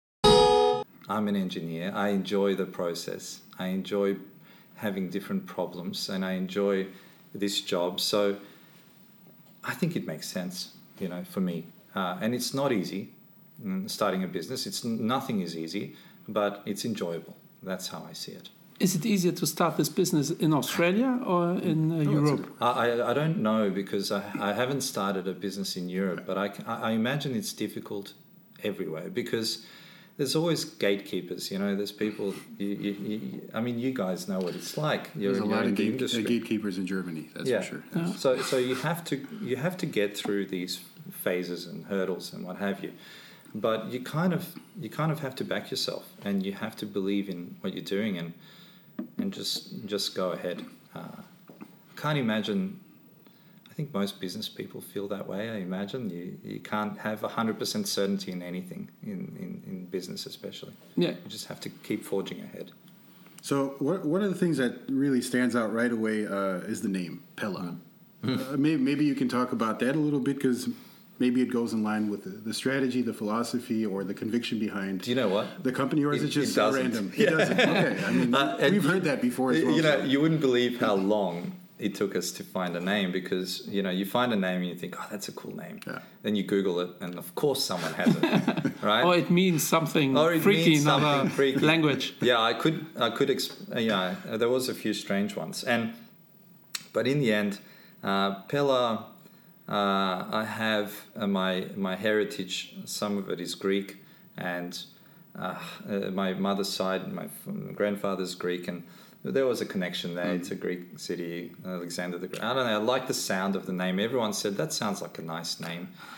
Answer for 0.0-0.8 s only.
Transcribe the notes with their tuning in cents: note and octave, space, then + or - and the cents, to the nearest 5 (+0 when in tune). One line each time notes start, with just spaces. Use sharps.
B3 +0 G#4 +20 A#5 +30